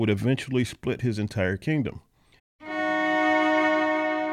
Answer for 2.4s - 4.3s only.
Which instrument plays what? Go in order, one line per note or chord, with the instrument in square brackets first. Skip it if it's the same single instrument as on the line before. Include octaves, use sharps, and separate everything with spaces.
[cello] D#4 F#4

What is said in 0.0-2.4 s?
would eventually split his entire kingdom.